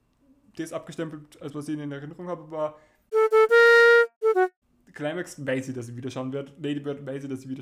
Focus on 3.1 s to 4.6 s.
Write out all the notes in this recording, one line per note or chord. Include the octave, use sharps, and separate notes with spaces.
A4
A4
A#4
A4
F#4